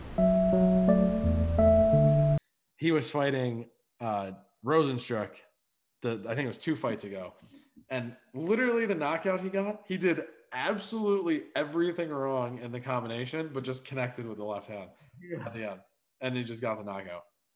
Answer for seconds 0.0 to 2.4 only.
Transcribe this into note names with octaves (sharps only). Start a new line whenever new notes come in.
F#3 E5
F#3
A3 D5
E2
A3 E5
D3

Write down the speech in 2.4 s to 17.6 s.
he was fighting uh, Rozenstruik. The I think it was two fights ago, and literally the knockout he got, he did absolutely everything wrong in the combination, but just connected with the left hand Yeah. at the end, and he just got the knockout.